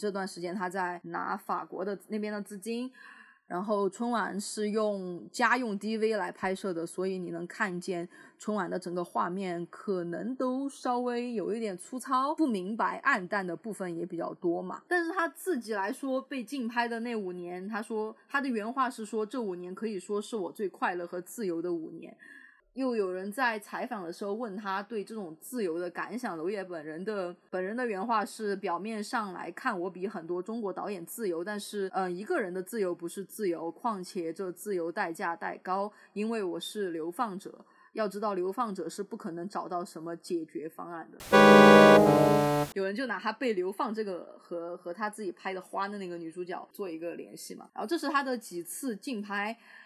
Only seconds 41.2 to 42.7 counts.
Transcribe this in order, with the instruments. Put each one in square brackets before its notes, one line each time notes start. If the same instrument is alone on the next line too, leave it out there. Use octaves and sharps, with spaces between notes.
[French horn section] G2 D#3 G#3 [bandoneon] G4 B4 C#5
[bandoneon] D3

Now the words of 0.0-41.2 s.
这段时间他在拿法国的那边的资金。然后春晚是用家用 DV 来拍摄的，所以你能看见春晚的整个画面可能都稍微有一点粗糙、不明白、暗淡的部分也比较多嘛。但是他自己来说，被禁拍的那五年，他说他的原话是说，这五年可以说是我最快乐和自由的五年。又有人在采访的时候问他对这种自由的感想，娄烨本人的本人的原话是：表面上来看，我比很多中国导演自由，但是，嗯，一个人的自由不是自由，况且这自由代价太高，因为我是流放者。要知道，流放者是不可能找到什么解决方案的。